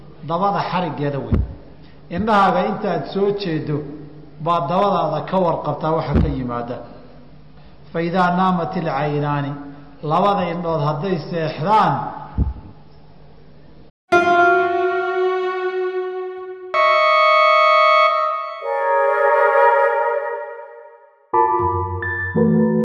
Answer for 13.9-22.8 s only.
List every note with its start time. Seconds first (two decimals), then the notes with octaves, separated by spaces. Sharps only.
14.12 F4 F#4
16.74 D#5 E5 C#6
18.62 G#4 A#4 C#5 D5
21.33 F4 F#4 A#4 A5 B5 D6
21.61 F#2
22.02 A6
22.35 E3 A3 F#4 A#4 B4